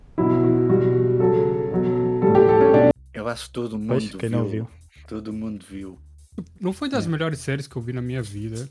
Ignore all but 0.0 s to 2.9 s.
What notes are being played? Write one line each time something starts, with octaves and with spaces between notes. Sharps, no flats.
B2 F#3 E4
F#4
B2 G3 F#4
C#3 F#3 A4
B2 F#3
G3 A4
A2
G4
A4
C#4
B2 D4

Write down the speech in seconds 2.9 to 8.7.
eu acho que todo mundo Pois, quem viu. não viu. Todo mundo viu. Não foi É. das melhores séries que eu vi na minha vida.